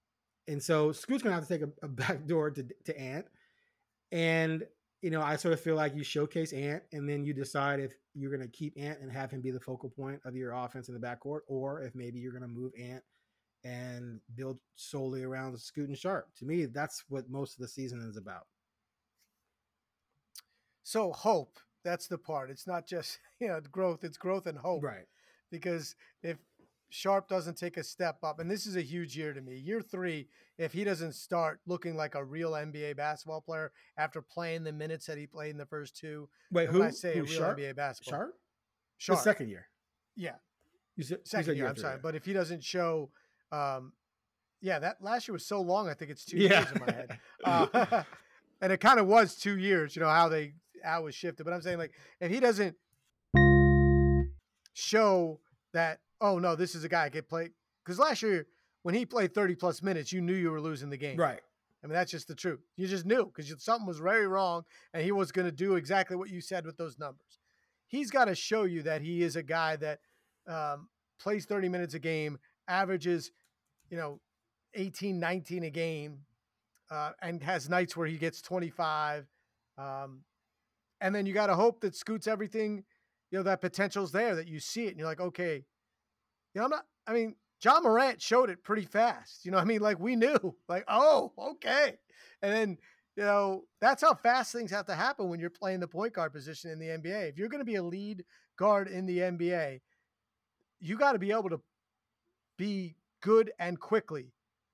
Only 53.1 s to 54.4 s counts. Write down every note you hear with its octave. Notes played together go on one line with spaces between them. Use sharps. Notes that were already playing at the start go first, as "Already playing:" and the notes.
C#2 F4 A#6